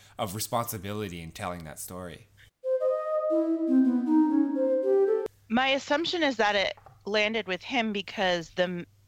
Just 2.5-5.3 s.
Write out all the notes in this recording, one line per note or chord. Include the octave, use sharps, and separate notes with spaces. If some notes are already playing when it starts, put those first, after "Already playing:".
C5
D#5
E4
C4
B3
D#4
C#4
C5
G4
A4